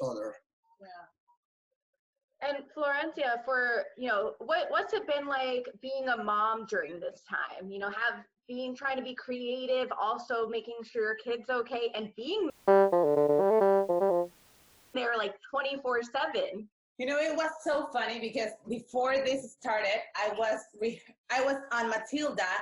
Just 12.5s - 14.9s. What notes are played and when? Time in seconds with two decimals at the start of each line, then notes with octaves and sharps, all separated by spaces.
12.67 G3
12.92 F3
13.04 D3
13.16 D3
13.29 D3
13.40 G3
13.50 A3
13.61 G3
13.89 F3
14.00 G3
14.10 F3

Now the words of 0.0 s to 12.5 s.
other. Yeah. And Florencia, for you know, what what's it been like being a mom during this time? You know, have being trying to be creative, also making sure your kid's okay, and being